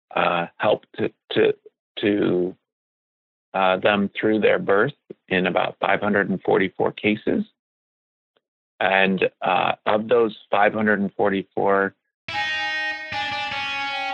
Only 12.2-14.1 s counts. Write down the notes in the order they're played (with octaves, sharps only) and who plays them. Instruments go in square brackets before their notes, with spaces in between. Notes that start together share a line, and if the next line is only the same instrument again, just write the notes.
[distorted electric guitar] E4
[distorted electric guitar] D#4 [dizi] G#5
[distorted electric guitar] D4 [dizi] G#5
[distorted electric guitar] D4
C#4
[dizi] G5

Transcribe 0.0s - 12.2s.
uh, helped to, to, to uh, them through their birth in about 544 cases. And uh, of those 544